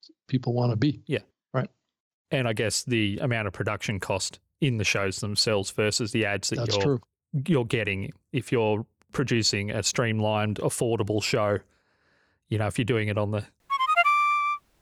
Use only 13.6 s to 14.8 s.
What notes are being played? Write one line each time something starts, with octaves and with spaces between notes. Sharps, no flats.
C#6
C6
D#6
F5
D6